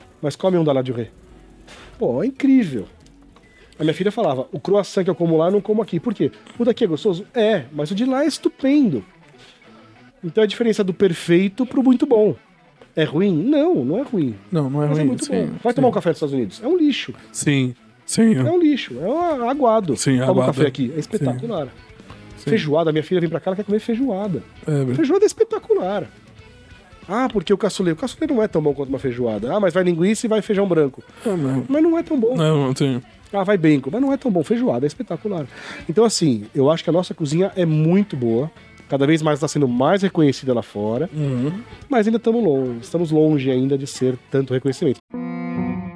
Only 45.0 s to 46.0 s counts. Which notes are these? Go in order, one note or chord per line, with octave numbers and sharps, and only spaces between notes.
F3 B3
D#2 G#2 F#3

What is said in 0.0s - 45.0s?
Mas come um da La Durée. Pô, é incrível. A minha filha falava: o croissant que eu como lá, eu não como aqui. Por quê? O daqui é gostoso? É, mas o de lá é estupendo. Então é a diferença do perfeito pro muito bom. É ruim? Não, não é ruim. Não, não é Mas é ruim. muito sim, bom. Vai sim. tomar um café nos Estados Unidos? É um lixo. Sim, sim. É um lixo. É um aguado. Sim, Toma um aguado. café aqui. É espetacular. Feijoada. Minha filha vem pra cá, ela quer comer feijoada. É, verdade. Feijoada é espetacular. Ah, porque o caçulê. O caçulê não é tão bom quanto uma feijoada. Ah, mas vai linguiça e vai feijão branco. Ah, não. Mas não é tão bom. Não, sim. Ah, vai bacon. Mas não é tão bom. Feijoada é espetacular. Então, assim, eu acho que a nossa cozinha é muito boa. Cada vez mais está sendo mais reconhecida lá fora. Mas ainda estamos longe. Estamos longe ainda de ser tanto reconhecimento.